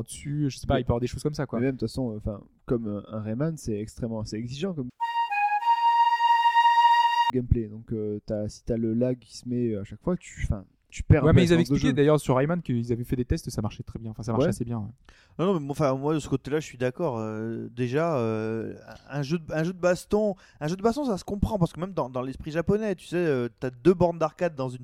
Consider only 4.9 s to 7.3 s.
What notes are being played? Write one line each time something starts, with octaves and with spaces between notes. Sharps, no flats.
A#5
G#5
A#5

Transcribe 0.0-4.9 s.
dessus. Je sais pas, Mais- il peut y avoir des choses comme ça, quoi. Mais même de toute façon, euh, enfin, comme un Rayman, c'est extrêmement, c'est exigeant comme